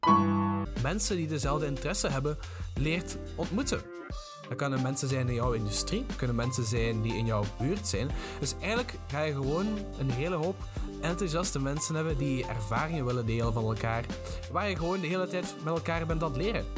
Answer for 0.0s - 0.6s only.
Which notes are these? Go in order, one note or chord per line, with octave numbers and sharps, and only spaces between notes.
B5
G2 E3 C#6